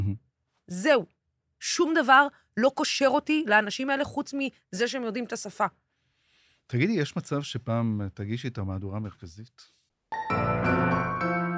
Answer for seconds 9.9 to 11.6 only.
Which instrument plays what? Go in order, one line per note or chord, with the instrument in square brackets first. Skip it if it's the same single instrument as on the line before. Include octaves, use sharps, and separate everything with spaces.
[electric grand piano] A5 A#6
A#1 G2 D3 B4 E6 D7
G1 F2 B2 E6 F#6 D7
C#6 G6
F3 E4 F5 E6 G6 C#7